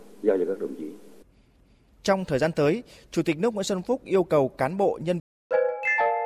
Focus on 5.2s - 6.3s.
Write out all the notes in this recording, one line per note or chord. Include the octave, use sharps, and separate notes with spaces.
B4 C5 D#5 G#5
G#5
A6 C7 E7
A#4 D5 F5 G#5 A5